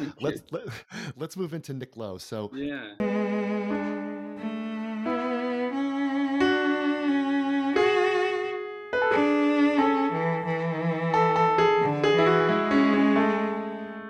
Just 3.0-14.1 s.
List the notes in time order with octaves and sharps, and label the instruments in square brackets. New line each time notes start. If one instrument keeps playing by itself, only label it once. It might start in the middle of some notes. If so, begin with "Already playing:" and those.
Already playing: [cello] G#3 [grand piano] B3
[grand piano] D4
[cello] A3
[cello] B3 [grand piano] E4
[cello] C#4
[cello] D4 [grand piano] F#4
[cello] C#4
[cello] F#4 [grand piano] G#4
[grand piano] B4
A4
[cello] D4 [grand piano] G#4
[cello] C#4 [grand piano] A4
[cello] E3
E3
[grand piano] A4
A4
G#4
[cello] D3
[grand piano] G#4
[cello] E3 [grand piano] E4
[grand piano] F#4
[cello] G#3 [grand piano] E4
[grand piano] C#4
C#4
A3